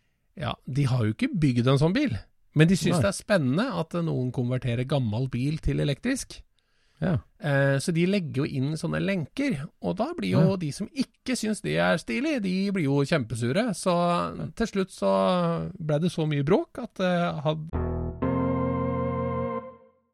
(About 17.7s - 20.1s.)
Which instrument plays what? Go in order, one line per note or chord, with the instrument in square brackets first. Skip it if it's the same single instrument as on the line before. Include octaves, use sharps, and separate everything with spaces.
[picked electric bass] E1 E2 B2
[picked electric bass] F2 C3 [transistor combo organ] A#3 C5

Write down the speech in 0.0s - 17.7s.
Ja, de har jo ikke bygd en sånn bil, men de syns det er spennende at noen konverterer gammel bil til elektrisk. Ja. Eh, så de legger jo inn sånne lenker, og da blir jo ja. de som ikke syns det er stilig, de blir jo kjempesure. Så til slutt så ble det så mye bråk at eh,